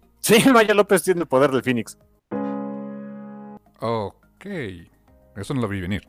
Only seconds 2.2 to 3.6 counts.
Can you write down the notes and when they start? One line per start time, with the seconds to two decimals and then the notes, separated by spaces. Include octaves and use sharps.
2.31 C#3 G#3 C#4 G#4 B4